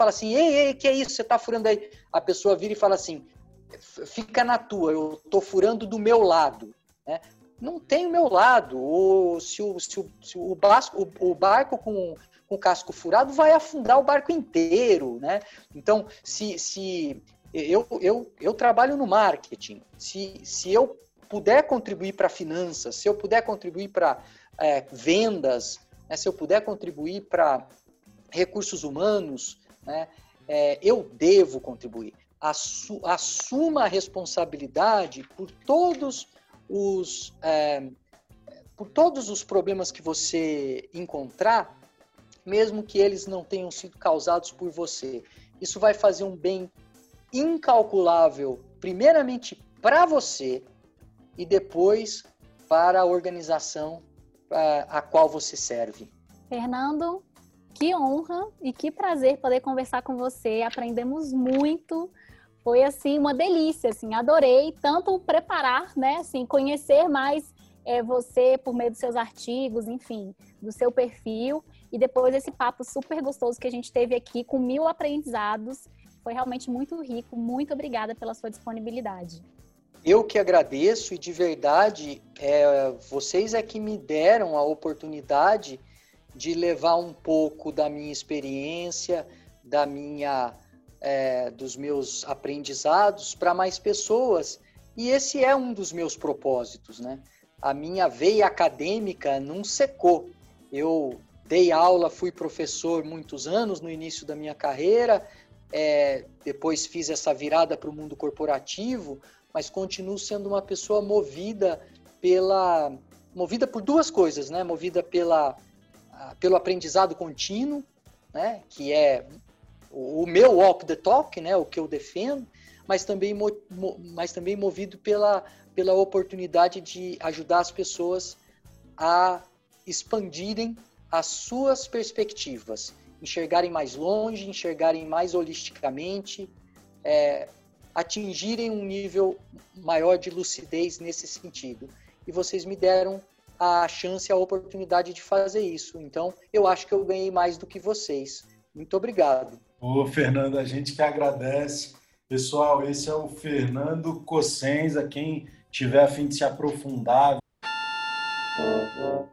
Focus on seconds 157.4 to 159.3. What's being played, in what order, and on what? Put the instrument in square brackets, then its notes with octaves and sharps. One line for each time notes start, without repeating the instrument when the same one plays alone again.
[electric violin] A5 F6
[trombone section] D#2 A2 A3
C2 G2 C#3